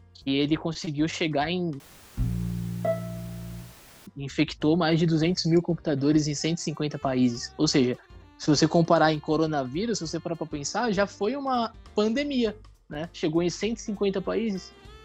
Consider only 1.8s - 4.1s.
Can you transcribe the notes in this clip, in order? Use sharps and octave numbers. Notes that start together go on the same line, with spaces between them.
A#1
E5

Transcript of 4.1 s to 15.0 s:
infectou mais de 200 mil computadores em 150 países. Ou seja, se você comparar em coronavírus, se você parar pra pensar, já foi uma pandemia, né? Chegou em 150 países.